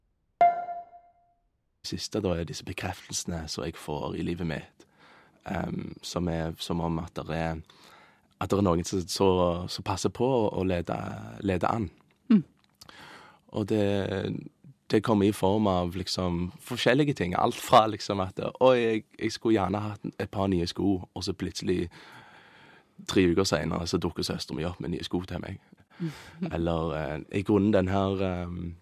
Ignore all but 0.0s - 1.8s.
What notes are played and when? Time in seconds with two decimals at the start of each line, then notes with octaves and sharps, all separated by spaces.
0.41 F5